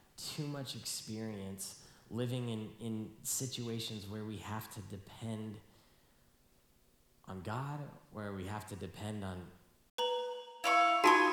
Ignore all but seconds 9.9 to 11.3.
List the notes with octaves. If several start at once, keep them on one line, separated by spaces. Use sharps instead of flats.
B4 A#5 F#7
E4 F5 C#6
D#4 F4 F#4 G#5 A5 C6 D6 D#6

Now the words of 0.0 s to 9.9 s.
too much experience living in, in situations where we have to depend on God, where we have to depend on